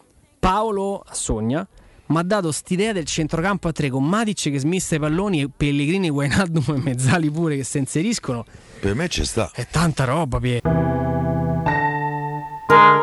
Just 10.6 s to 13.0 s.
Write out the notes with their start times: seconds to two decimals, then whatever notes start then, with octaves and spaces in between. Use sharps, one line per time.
10.65 E2 C3 E3
11.66 D3 A5 A#6
12.70 D3 G#3 A#4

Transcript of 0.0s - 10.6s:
Paolo Sogna mi ha dato st'idea del centrocampo a tre con Matic che smissa i palloni e Pellegrini, Guainaldum e Mezzali pure che si inseriscono. Per me ci sta. È tanta roba, Pie,